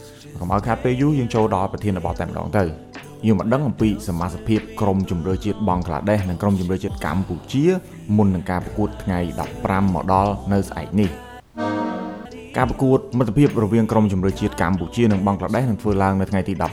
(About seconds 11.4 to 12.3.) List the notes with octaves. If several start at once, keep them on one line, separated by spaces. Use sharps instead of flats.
G#2 A#3 D#4
F#3 A#3
G#2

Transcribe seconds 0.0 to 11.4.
កុំឲ្យខាតពេលយូរយើងចូលដល់ប្រធានបទតែម្ដងទៅយើងមកដឹងអំពីសមាជិកក្រុមជម្រើសជាតិបង់ក្លាដេសនិងក្រុមជម្រើសជាតិកម្ពុជាមុននឹងការប្រកួតថ្ងៃ 15មកដល់នៅស្អែកនេះ